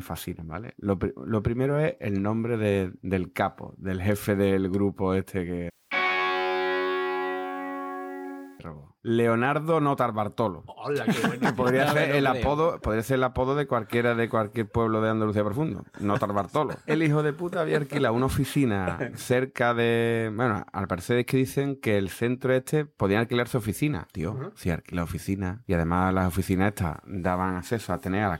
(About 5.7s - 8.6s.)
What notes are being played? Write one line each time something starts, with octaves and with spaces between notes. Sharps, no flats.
C#4 F#4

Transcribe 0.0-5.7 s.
fascinan, ¿vale? Lo, lo primero es el nombre de- del capo, del jefe del grupo este que